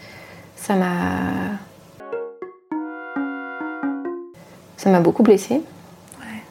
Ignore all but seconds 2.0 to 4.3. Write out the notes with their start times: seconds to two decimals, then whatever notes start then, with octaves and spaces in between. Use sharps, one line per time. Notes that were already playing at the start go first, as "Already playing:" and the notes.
Already playing: G#3 C#4 F#4 C#5
2.13 A#4
2.42 F#4
2.72 D#4 F#4 B4 F5
3.16 C#4
3.61 D#4
3.83 C#4
4.05 F4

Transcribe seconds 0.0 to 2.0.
Ça m'a,